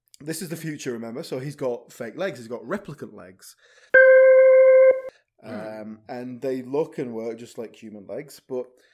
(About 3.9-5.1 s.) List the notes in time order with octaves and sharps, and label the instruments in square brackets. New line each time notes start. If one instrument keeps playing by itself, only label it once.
[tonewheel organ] C5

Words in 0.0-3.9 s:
this is the future, remember? So, he's got fake legs, he's got replicant legs.